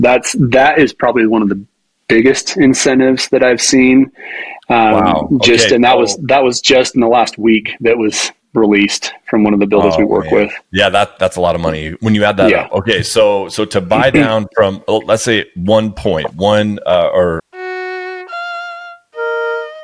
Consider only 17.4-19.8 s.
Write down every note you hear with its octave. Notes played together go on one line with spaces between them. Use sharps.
F#4
F5
A#4 D#5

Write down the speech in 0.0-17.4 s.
That's that is probably one of the biggest incentives that I've seen. Um, wow. Just okay. and that was that was just in the last week. That was released from one of the builders oh, we work man. with. Yeah, that that's a lot of money when you add that yeah. up. Okay, so so to buy down from oh, let's say one point, one uh, or